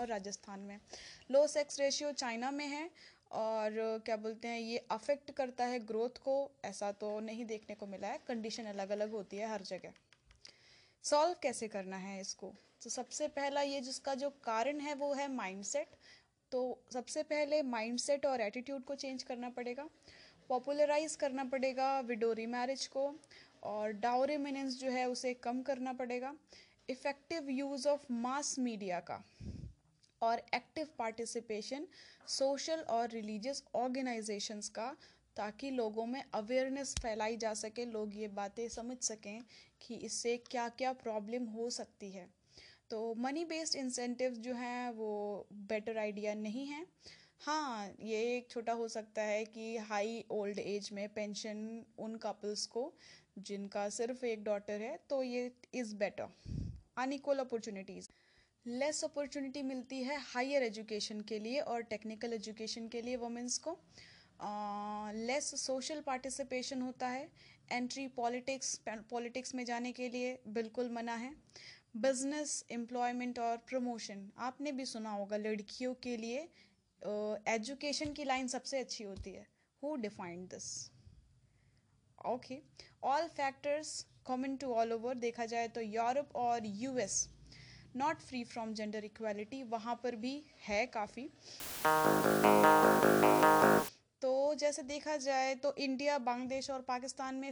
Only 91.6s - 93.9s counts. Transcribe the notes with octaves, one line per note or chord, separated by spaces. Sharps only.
D#3
G#1
G#1
G#2
D#3
G#1
G#1
G#2
D#3
G#1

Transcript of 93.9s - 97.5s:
तो जैसे देखा जाए तो इंडिया बांग्लादेश और पाकिस्तान में